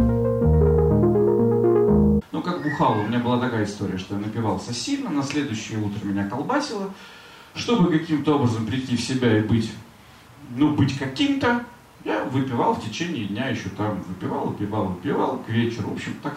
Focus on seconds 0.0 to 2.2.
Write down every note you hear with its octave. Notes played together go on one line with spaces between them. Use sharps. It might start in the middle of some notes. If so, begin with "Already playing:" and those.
Already playing: C2 A#2 A#3 C5
A#4
C5
D#2 D#3 A#3 A#4
A#4
G#4
A#4
G#4
A#2 G#3 D#4
F4
G#4
A#4
A#2 A#3 A#4
G#4
F4
G#4
D#2 D#3 G#3 A#4